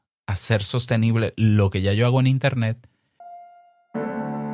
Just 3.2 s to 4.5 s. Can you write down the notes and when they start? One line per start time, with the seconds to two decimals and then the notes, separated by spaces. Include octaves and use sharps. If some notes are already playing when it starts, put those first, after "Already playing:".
Already playing: F5
3.94 D2 D3 A3 C4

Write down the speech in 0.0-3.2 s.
hacer sostenible lo que ya yo hago en Internet